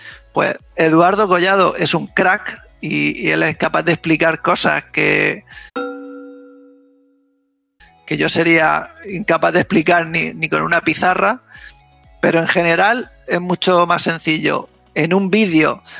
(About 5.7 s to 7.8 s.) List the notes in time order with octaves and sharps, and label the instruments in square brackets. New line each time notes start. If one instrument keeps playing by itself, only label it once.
[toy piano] C#4 B4 E6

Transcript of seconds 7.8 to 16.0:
que yo sería incapaz de explicar ni, ni con una pizarra. Pero en general es mucho más sencillo en un vídeo